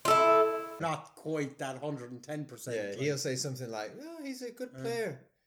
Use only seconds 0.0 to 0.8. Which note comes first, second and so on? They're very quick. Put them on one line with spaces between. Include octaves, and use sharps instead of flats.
F4 A4 E4